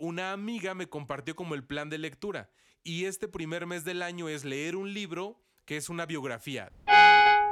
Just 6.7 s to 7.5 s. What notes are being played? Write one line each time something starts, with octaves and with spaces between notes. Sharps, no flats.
G#4 F#5